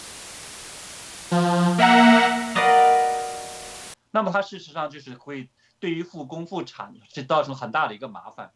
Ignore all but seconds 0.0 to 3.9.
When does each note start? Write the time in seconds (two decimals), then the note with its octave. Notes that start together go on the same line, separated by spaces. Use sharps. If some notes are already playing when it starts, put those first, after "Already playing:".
1.31 F3
1.78 A#3 E5 F#5 A#5
2.55 F#4 A#4 B4 D5 D#5 F5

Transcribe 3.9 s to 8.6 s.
那么它事实上就是会对于复工复产是造成很大的一个麻烦。